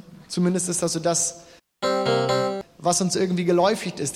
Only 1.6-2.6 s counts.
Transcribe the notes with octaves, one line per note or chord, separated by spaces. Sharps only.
G3 C4
C3 A#3
G3 C4